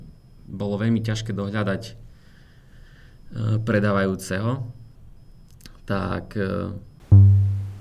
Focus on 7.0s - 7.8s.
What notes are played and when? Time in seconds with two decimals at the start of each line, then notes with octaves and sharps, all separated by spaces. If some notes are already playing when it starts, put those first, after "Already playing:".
7.12 G2